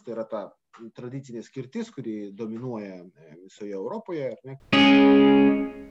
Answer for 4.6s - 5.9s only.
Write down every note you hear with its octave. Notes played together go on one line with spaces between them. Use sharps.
G#3 C#4 G#4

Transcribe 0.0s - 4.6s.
tai yra ta tradicinė skirtis, kuri dominuoja e, visoje Europoje, ne,